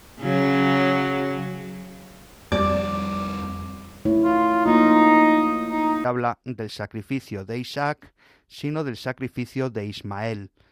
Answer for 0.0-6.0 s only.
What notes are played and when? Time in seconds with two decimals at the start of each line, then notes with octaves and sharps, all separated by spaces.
0.21 C#3 F#3
2.52 F2 G3 C4 D5
4.05 A3 E4 C#5
4.24 F4
4.66 A#3 D#4 F4
5.70 D#4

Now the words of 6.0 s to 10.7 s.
habla del sacrificio de Isaac, sino del sacrificio de Ismael,